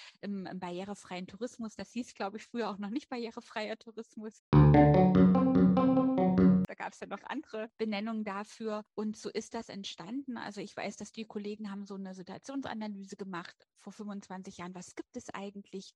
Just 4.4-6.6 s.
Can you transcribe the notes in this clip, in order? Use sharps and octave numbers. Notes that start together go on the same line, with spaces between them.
D2
D3
F#3
F#2
C4
F#2
C4
C4
F#3
F#2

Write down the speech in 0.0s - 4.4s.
im, im barrierefreien Tourismus. Das hieß, glaube ich, früher auch noch nicht barrierefrei barrierefreier Tourismus.